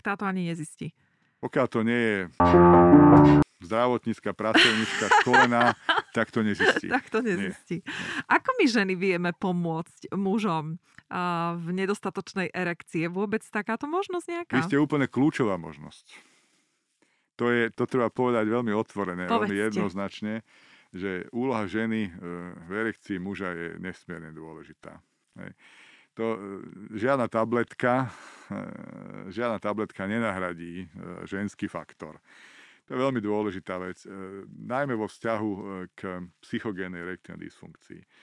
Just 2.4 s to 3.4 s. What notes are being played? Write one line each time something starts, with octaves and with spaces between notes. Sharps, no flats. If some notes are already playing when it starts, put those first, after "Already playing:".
Already playing: F2
F3
F2
D3
D2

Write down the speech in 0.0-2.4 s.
táto ani nezistí. Pokiaľ to nie je